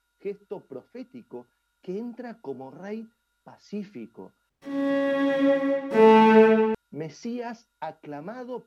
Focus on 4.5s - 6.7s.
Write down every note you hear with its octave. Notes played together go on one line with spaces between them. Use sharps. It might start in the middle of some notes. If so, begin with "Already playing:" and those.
C#4
A3